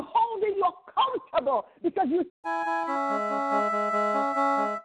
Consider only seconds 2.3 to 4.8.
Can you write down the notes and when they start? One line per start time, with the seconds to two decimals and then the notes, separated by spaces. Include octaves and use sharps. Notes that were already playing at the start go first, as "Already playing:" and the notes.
2.45 E4 G#5
2.66 E4
2.87 C#4 E5
3.09 G#3
3.30 C#4
3.51 G#3
3.72 G#3
3.92 G#3
4.14 C#4
4.36 C#4
4.57 G#3